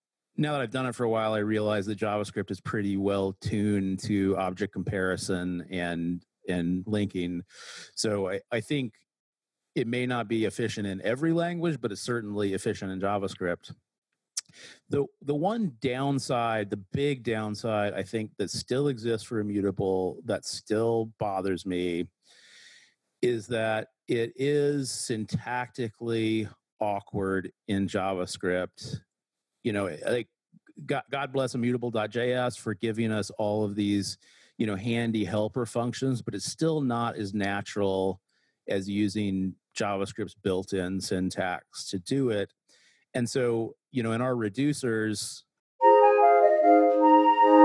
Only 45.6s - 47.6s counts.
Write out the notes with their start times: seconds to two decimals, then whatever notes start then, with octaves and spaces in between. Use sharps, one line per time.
45.82 F4 G#4 C5 A#5
46.01 G#5
46.22 F5
46.42 D#5
46.61 D#4 G#4 C5 F5
47.01 A#5
47.40 D#4 G#4 C5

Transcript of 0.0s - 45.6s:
now that i've done it for a while i realize that javascript is pretty well tuned to object comparison and and linking. So i, I think it may not be efficient in every language but it's certainly efficient in javascript the the one downside, the big downside, I think that still exists for immutable that still bothers me is that it is syntactically awkward in JavaScript. You know, like God, God bless immutable.js for giving us all of these, you know, handy helper functions, but it's still not as natural as using JavaScript's built-in syntax to do it. And so you know in our reducers